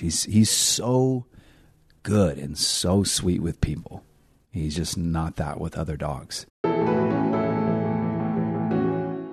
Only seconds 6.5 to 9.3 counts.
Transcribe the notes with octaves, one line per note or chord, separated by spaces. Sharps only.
E3 E4 A4
A2
F#4 B4
E3
C#4 F#4
A2
E3 E4 A4
A2
E3
A2
E3
A2
E3
A2
E3 C#4 F#4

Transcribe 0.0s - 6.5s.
He's he's so good and so sweet with people. He's just not that with other dogs.